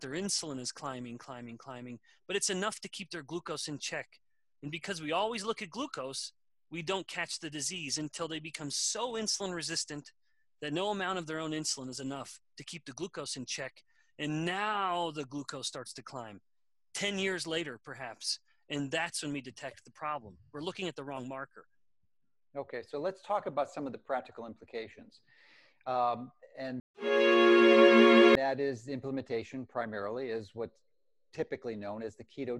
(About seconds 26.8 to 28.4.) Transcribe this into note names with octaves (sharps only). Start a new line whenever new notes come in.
A#3 F4 G#4 C#5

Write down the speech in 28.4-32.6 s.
that is implementation primarily is what's typically known as the keto